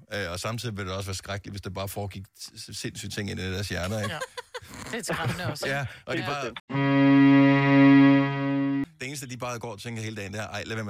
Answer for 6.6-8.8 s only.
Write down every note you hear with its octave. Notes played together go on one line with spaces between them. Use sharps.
C#3 C#4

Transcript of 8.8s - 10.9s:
det eneste, de bare går og tænker hele dagen, det er, ej, lad være med